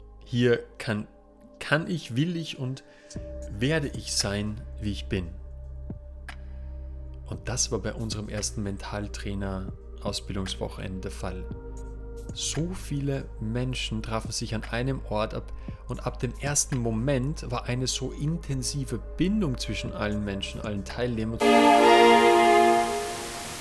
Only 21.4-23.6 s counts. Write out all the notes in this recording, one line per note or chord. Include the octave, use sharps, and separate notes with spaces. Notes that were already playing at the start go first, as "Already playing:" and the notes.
Already playing: A#3 D4 G#4
A#3 F4 G#4 A#4